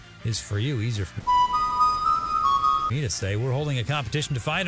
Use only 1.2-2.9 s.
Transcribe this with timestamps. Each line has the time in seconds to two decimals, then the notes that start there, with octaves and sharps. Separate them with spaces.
1.27 B5
1.53 D#6
1.79 D#6
2.05 E6
2.24 D#6
2.43 C#6
2.63 D#6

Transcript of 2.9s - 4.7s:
me to say. We're holding a competition to find